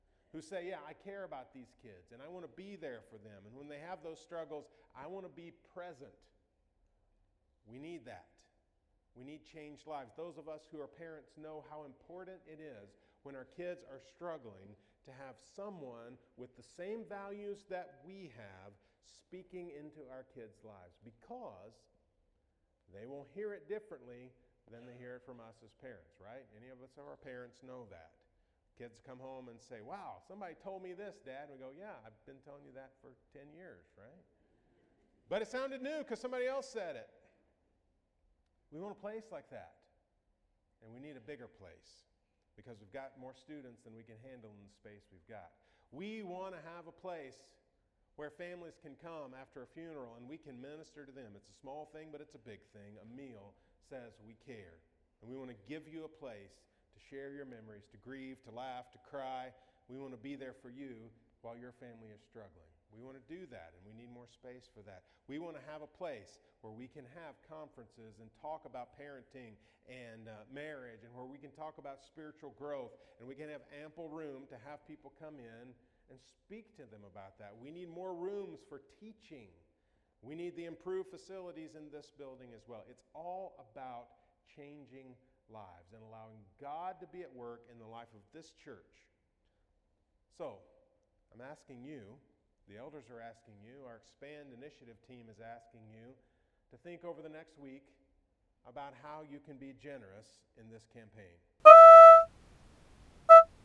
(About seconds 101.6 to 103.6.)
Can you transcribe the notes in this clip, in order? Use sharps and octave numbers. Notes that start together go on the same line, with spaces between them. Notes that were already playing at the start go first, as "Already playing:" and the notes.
D#5
E5
E5